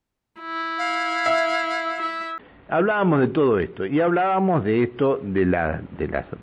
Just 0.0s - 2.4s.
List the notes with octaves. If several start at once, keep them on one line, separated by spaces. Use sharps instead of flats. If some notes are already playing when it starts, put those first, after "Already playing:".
E4
F5
E5
E4 E5